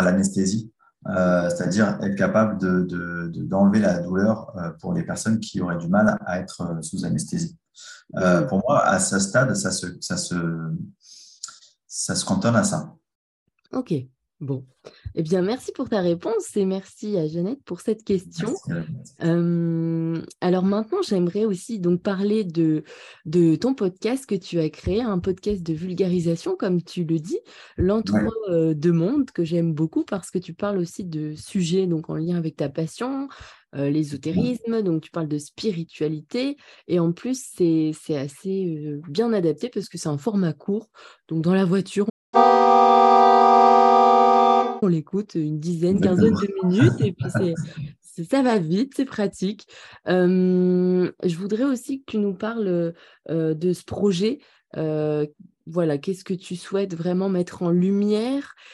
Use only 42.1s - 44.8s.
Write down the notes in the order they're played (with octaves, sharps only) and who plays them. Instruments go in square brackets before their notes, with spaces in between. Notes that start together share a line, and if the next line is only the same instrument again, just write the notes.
[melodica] A#3 B3 G4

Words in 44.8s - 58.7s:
on l'écoute une dizaine, quinzaine de minutes, et puis ça va vite, c'est pratique. je voudrais aussi que tu nous parles euh, de ce projet. voilà, qu'est-ce que tu souhaites vraiment mettre en lumière?